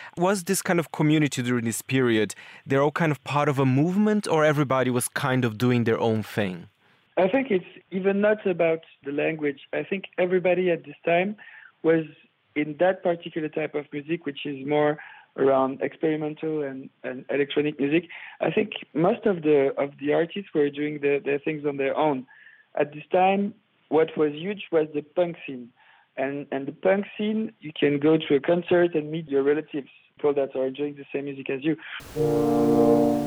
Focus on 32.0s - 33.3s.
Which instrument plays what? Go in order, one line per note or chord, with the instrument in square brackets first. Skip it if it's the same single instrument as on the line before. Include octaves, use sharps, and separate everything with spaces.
[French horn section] A#2 D3 [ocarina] A#4